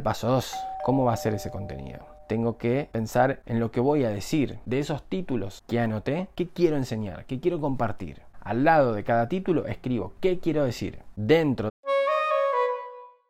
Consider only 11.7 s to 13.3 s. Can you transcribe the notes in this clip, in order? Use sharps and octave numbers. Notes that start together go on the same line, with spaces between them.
C#5
D#5
C#5
B4